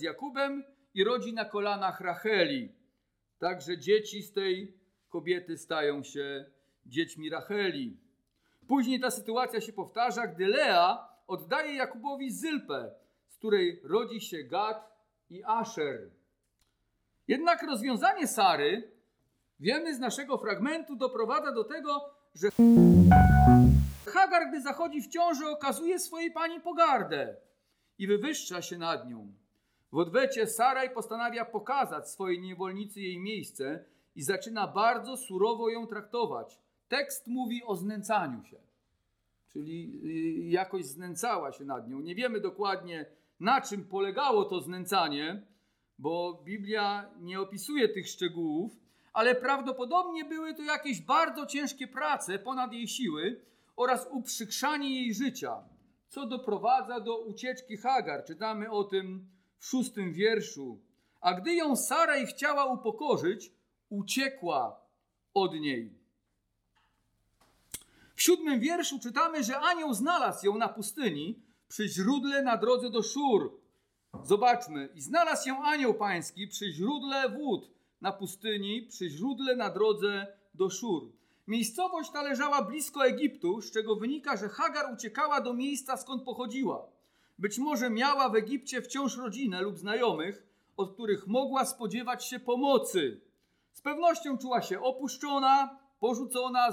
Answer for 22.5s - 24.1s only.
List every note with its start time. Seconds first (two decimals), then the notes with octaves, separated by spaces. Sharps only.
22.59 A#3
22.77 F3
22.94 F#2
23.11 C#2 F#5
23.30 C#2
23.47 B2
23.64 C#2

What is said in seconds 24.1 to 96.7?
Hagar, gdy zachodzi w ciąży, okazuje swojej pani pogardę i wywyższa się nad nią. W odwecie Saraj postanawia pokazać swojej niewolnicy jej miejsce i zaczyna bardzo surowo ją traktować. Tekst mówi o znęcaniu się, czyli y, jakoś znęcała się nad nią. Nie wiemy dokładnie, na czym polegało to znęcanie, bo Biblia nie opisuje tych szczegółów, ale prawdopodobnie były to jakieś bardzo ciężkie prace ponad jej siły oraz uprzykrzanie jej życia, co doprowadza do ucieczki Hagar. Czytamy o tym w szóstym wierszu. A gdy ją Saraj chciała upokorzyć, uciekła od niej. W siódmym wierszu czytamy, że anioł znalazł ją na pustyni przy źródle na drodze do Szur. Zobaczmy. I znalazł ją anioł pański przy źródle wód na pustyni przy źródle na drodze do Szur. Miejscowość ta leżała blisko Egiptu, z czego wynika, że Hagar uciekała do miejsca skąd pochodziła. Być może miała w Egipcie wciąż rodzinę lub znajomych, od których mogła spodziewać się pomocy. Z pewnością czuła się opuszczona, porzucona,